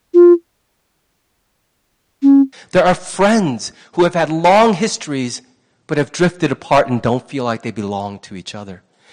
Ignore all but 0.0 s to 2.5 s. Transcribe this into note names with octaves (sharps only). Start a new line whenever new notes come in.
F4
C#4